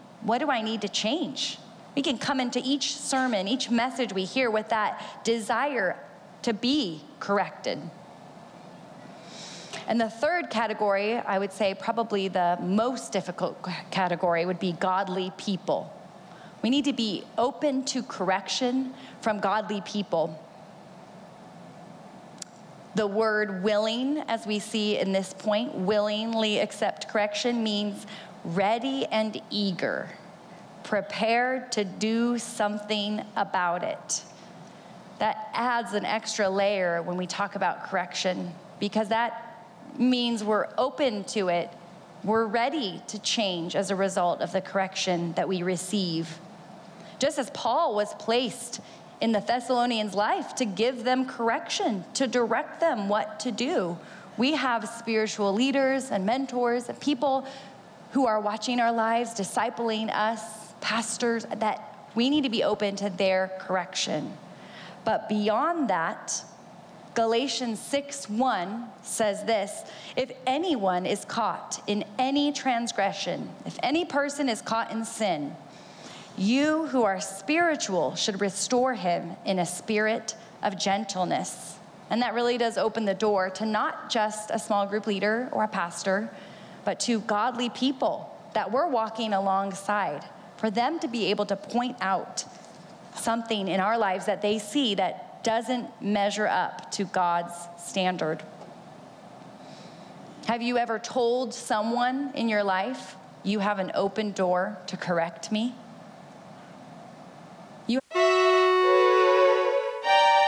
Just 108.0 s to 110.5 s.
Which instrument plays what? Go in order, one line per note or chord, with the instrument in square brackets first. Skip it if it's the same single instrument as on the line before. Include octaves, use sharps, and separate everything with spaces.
[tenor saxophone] F#4 [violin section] E5
[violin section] A4 B4 C#5
D5 G5 A#5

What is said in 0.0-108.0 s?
what do I need to change? We can come into each sermon, each message we hear with that desire to be corrected. And the third category, I would say probably the most difficult category, would be godly people. We need to be open to correction from godly people. The word willing, as we see in this point, willingly accept correction, means ready and eager, prepared to do something about it. That adds an extra layer when we talk about correction because that means we're open to it. We're ready to change as a result of the correction that we receive. Just as Paul was placed in the Thessalonians' life to give them correction, to direct them what to do, we have spiritual leaders and mentors and people who are watching our lives, discipling us, pastors, that we need to be open to their correction. But beyond that, Galatians 6 1 says this If anyone is caught in any transgression, if any person is caught in sin, you who are spiritual should restore him in a spirit of gentleness. And that really does open the door to not just a small group leader or a pastor, but to godly people that we're walking alongside, for them to be able to point out something in our lives that they see that doesn't measure up to God's standard. Have you ever told someone in your life, you have an open door to correct me? You